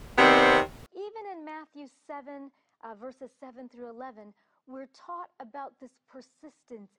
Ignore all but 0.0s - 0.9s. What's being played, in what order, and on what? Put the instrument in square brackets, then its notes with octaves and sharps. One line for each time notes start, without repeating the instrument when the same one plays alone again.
[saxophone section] C3 D#3 B3 C4 D5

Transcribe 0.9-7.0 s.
even in Matthew 7, uh, verses 7 through 11, we're taught about this persistence